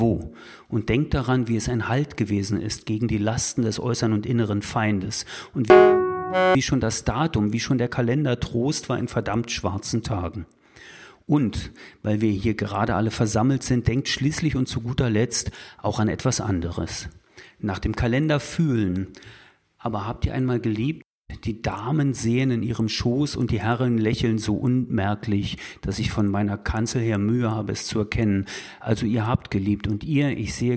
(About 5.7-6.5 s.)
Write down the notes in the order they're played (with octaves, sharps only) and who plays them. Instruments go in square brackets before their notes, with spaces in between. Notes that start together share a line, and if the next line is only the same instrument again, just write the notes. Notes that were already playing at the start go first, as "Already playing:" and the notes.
Already playing: [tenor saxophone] G#3 [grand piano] F#4
[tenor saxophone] F#3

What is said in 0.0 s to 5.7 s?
wo, und denkt daran, wie es ein Halt gewesen ist gegen die Lasten des äußeren und inneren Feindes, und